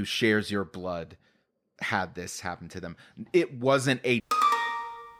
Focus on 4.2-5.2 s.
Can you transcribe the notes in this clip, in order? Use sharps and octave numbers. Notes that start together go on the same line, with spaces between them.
D#6
D6
A#4